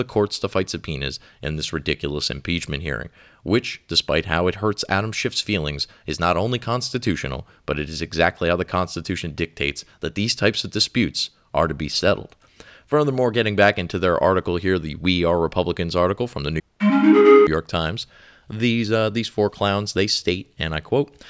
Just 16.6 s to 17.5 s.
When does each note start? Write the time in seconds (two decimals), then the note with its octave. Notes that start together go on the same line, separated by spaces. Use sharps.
16.81 G#3
16.91 C#4
17.03 D#4
17.14 G#4
17.25 G#4